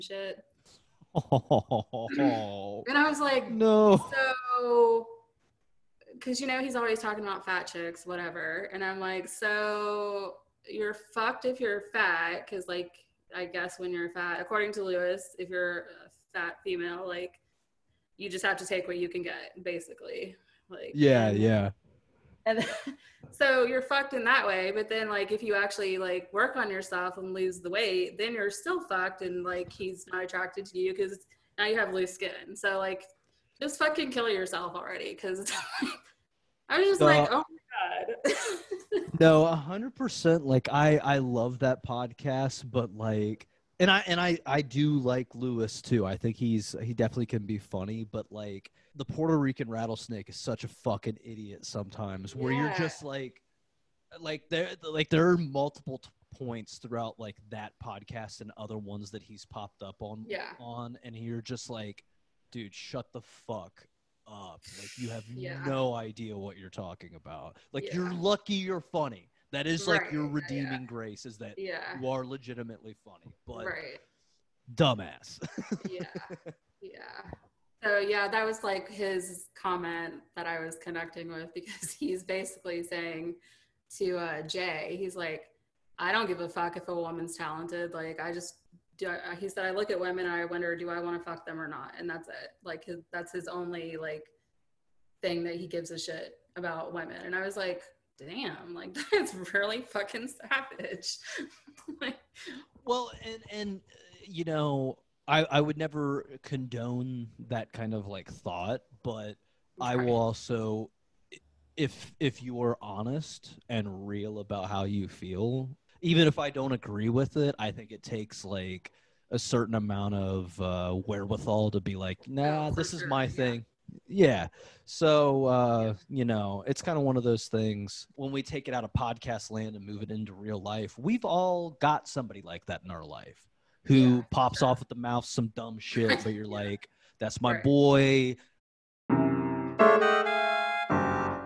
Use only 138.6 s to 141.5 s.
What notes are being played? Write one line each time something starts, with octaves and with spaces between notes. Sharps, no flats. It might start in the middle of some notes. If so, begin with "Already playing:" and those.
F#2 C3 E3
G#3 A3 D4 F4 C#5 E5
D#5 F#5 G5
F5 G#5
F#1 G2 G4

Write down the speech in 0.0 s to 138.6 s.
shit. Oh And I was like, no! so because you know he's always talking about fat chicks whatever and i'm like so you're fucked if you're fat because like i guess when you're fat according to lewis if you're a fat female like you just have to take what you can get basically like Yeah, yeah. And then, so you're fucked in that way but then like if you actually like work on yourself and lose the weight then you're still fucked and like he's not attracted to you because now you have loose skin so like just fucking kill yourself already because i was just No. like oh my god No, a hundred percent. Like I, I love that podcast, but like, and I, and I, I do like Lewis too. I think he's, he definitely can be funny, but like the Puerto Rican rattlesnake is such a fucking idiot sometimes. Where you're just like, like there, like there are multiple t- points throughout like that podcast and other ones that he's popped up on, Yeah. on, and you're just like, dude, shut the fuck up. Like you have Yeah. no idea what you're talking about. Like Yeah. you're lucky you're funny. That is like Right, your yeah, yeah. redeeming grace is that yeah. you are legitimately funny, but right. dumbass. yeah. Yeah. So yeah that was like his comment that i was connecting with because he's basically saying to uh, jay he's like i don't give a fuck if a woman's talented. Like i just do I, he said i look at women and i wonder do i want to fuck them or not? And that's it. Like his, that's his only like thing that he gives a shit about women. And i was like damn like that's really fucking savage. Like, well, and and uh, you know, I I would never condone that kind of like thought, but I will also if if you are honest and real about how you feel, even if I don't agree with it, I think it takes like a certain amount of uh, wherewithal to be like, nah, this is my thing. Yeah. So, uh, you know, it's kind of one of those things when we take it out of podcast land and move it into real life. We've all got somebody like that in our life who Yeah, pops sure. off at the mouth some dumb shit, but you're Yeah. like, that's my Right. boy.